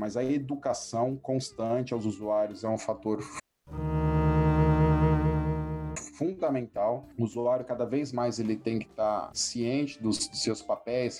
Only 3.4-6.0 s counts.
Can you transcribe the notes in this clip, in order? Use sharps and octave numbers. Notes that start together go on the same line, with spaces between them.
D2 D#3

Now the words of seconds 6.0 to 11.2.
fundamental. O usuário, cada vez mais, ele tem que estar tá ciente dos, dos seus papéis,